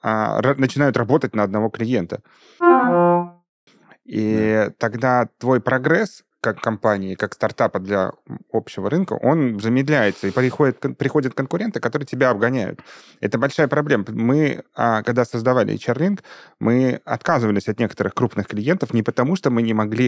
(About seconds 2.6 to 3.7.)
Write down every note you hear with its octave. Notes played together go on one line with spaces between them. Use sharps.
F4
C4
B3
F3